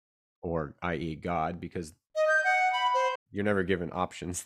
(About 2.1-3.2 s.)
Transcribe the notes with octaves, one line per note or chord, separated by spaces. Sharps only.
D#5
G6
F#5
B5
C5